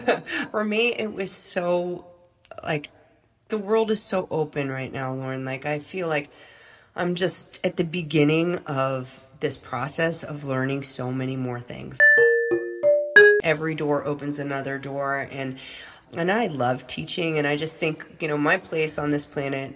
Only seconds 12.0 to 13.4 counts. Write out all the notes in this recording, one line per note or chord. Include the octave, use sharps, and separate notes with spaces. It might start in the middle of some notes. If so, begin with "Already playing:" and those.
Already playing: D5 A6
A#4
F4
D5
G#4 G#6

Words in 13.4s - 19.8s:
Every door opens another door and and I love teaching and I just think, you know, my place on this planet,